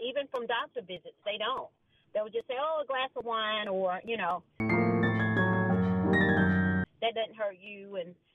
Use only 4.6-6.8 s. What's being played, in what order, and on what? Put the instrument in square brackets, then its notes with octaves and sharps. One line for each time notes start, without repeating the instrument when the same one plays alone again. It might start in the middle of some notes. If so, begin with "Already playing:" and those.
Already playing: [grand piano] A2 C#7
F3 A#3 C7
A2 A6
G#6
F#3 A3 G#6
G#6
F#2
D#3 G3 A#3
A#6
A6
G#6
F#2 G6